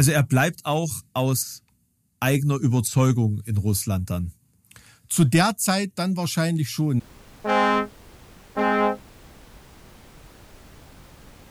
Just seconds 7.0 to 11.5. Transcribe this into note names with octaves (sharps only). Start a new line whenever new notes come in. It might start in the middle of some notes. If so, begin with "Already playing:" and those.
G#3 C4
G#3 C4